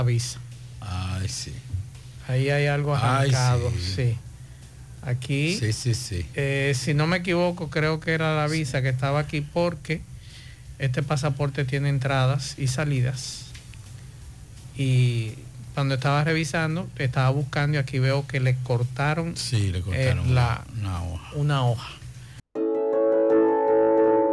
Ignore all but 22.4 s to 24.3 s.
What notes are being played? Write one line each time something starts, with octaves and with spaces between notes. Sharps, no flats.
A3 C#4 E4 D#5
E5
C#5
B4
A3 C#4 E4 A4
C#5
A4
A4
G#3 D#4 B4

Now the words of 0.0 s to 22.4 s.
visa. Ay, sí. Ahí hay algo Ay, arrancado, sí. sí. Aquí, Sí, sí, sí. eh, si no me equivoco, creo que era la visa que estaba aquí porque este pasaporte tiene entradas y salidas. Y cuando estaba revisando, estaba buscando y aquí veo que le cortaron, Sí, le eh, cortaron la, una hoja. una hoja.